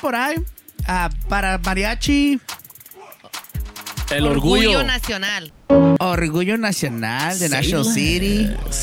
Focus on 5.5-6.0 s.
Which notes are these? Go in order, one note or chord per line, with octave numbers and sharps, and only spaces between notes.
F#2 E3 C#4